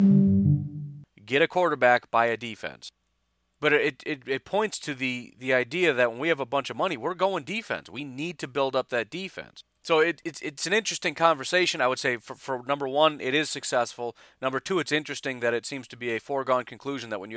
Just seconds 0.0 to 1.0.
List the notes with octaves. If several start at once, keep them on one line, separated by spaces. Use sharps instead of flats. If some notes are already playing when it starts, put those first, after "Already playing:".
Already playing: G3
D3
G2
D3